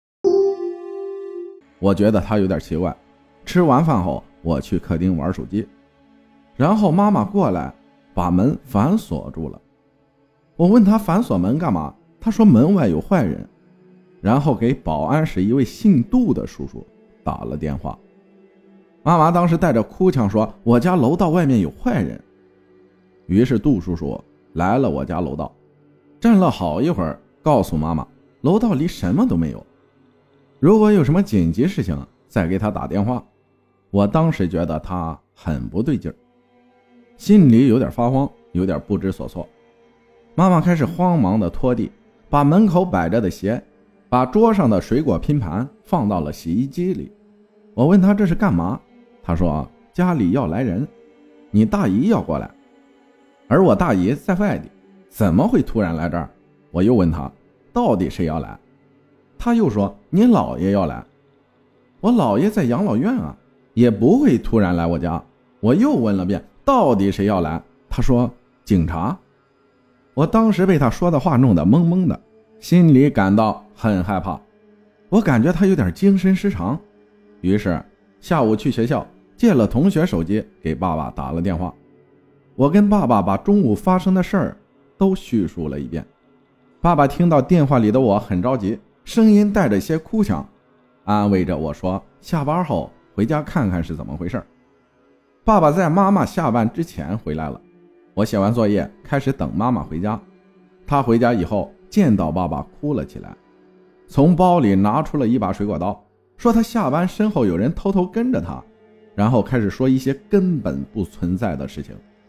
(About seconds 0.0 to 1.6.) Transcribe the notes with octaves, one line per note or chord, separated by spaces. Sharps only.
F4 G4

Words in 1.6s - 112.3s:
我觉得她有点奇怪。吃完饭后，我去客厅玩手机，然后妈妈过来把门反锁住了。我问她反锁门干嘛，她说门外有坏人，然后给保安室一位姓杜的叔叔打了电话。妈妈当时带着哭腔说：“我家楼道外面有坏人。”于是杜叔叔来了我家楼道，站了好一会儿，告诉妈妈楼道里什么都没有。如果有什么紧急事情，再给他打电话。我当时觉得他很不对劲儿，心里有点发慌，有点不知所措。妈妈开始慌忙的拖地，把门口摆着的鞋，把桌上的水果拼盘放到了洗衣机里。我问他这是干嘛，他说家里要来人，你大姨要过来，而我大姨在外地，怎么会突然来这儿？我又问他，到底谁要来？他又说：“你姥爷要来，我姥爷在养老院啊，也不会突然来我家。”我又问了遍：“到底谁要来？”他说：“警察。”我当时被他说的话弄得懵懵的，心里感到很害怕。我感觉他有点精神失常，于是下午去学校借了同学手机给爸爸打了电话。我跟爸爸把中午发生的事儿都叙述了一遍。爸爸听到电话里的我很着急。声音带着些哭腔，安慰着我说：“下班后回家看看是怎么回事。”爸爸在妈妈下班之前回来了。我写完作业，开始等妈妈回家。他回家以后见到爸爸，哭了起来，从包里拿出了一把水果刀，说他下班身后有人偷偷跟着他，然后开始说一些根本不存在的事情，